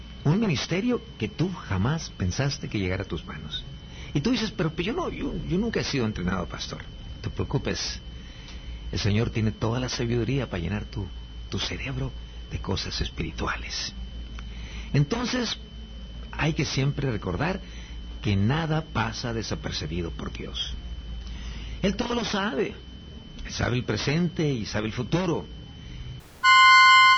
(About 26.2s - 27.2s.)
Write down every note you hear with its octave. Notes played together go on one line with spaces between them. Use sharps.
C6 F#6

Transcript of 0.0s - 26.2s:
un ministerio que tú jamás pensaste que llegara a tus manos. Y tú dices, pero yo no, yo, nunca he sido entrenado pastor. Te preocupes. El Señor tiene toda la sabiduría para llenar tu, tu cerebro de cosas espirituales. Entonces, hay que siempre recordar que nada pasa desapercibido por Dios. Él todo lo sabe. sabe el presente y sabe el futuro.